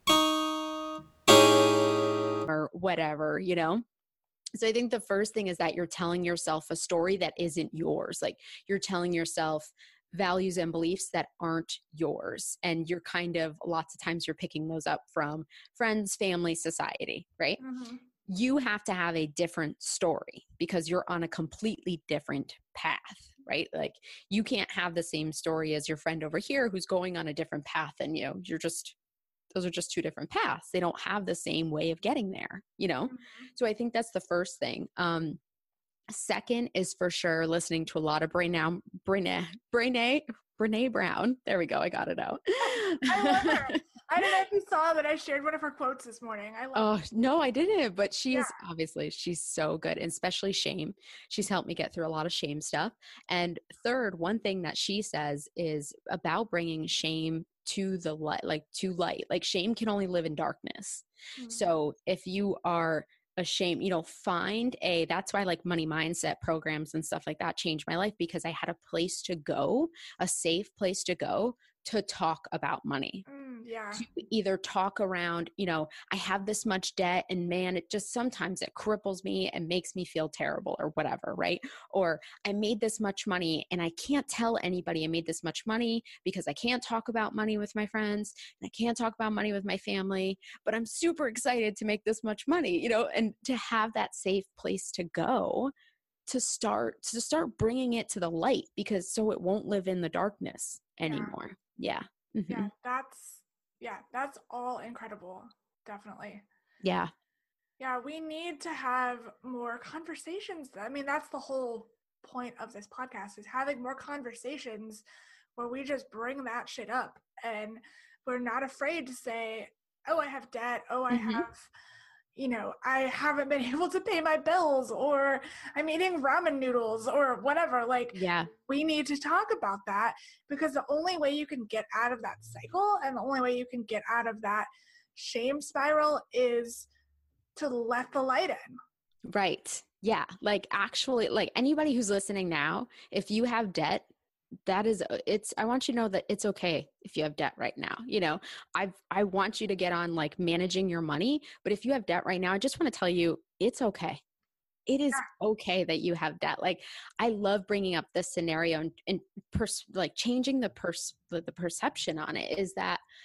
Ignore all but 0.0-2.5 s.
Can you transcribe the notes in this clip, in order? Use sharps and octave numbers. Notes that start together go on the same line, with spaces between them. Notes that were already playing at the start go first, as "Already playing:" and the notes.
D#4 C#6
A2 C#4 D#4 G4 G#4 C#6